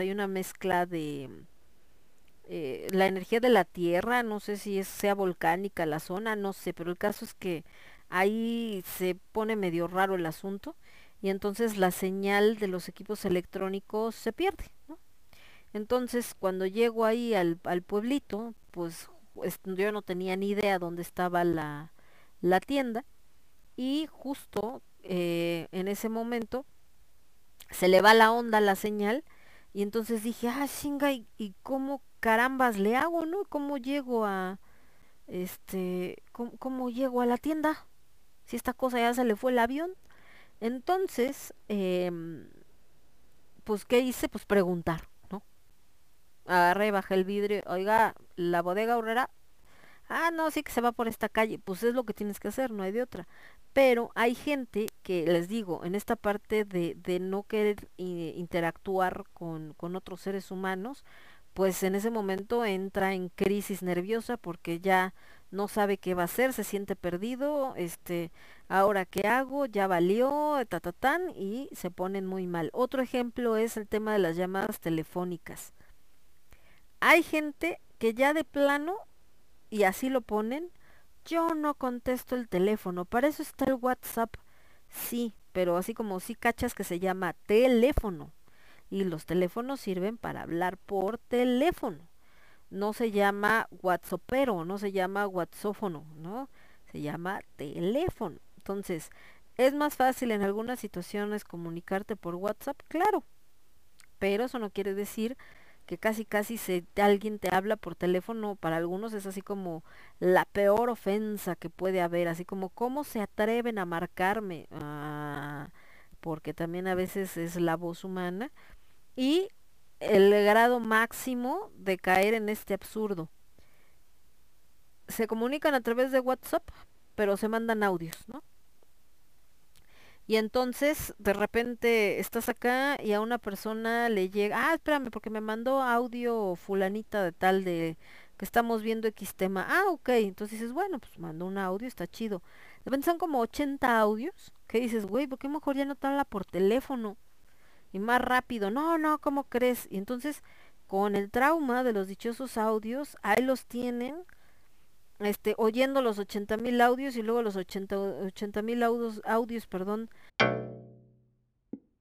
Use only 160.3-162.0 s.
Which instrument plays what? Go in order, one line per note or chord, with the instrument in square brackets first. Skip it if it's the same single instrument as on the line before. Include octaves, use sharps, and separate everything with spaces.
[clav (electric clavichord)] B1 A3 D4 C#5 G5